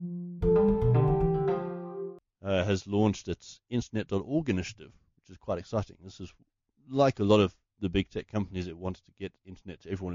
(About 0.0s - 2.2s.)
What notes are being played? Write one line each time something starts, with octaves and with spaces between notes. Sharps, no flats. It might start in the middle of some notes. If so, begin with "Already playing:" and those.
Already playing: F3
F3 A4
G3
G3
B2
D3 G4
E3
E3
D3
F3 G4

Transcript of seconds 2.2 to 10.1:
uh, has launched its Internet.org initiative, which is quite exciting. This is like a lot of the big tech companies that wanted to get internet to everyone